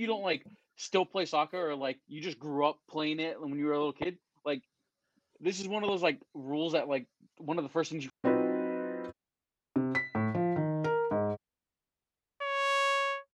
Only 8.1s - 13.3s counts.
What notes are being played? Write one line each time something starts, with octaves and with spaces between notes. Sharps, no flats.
F#3 C4 D#4 F4 B4
C3
B6
A2
F3
D#3
A#4
G#2
C#5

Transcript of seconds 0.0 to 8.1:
you don't like still play soccer or like you just grew up playing it when you were a little kid like this is one of those like rules that like one of the first things you